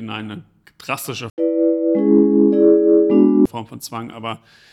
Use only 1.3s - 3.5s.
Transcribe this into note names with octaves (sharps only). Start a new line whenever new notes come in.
E4 B4 D5
G#3 C#4 E4 G#4
E4 G#4 D5
G#3 B3 D4 F#4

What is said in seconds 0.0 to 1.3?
in eine drastische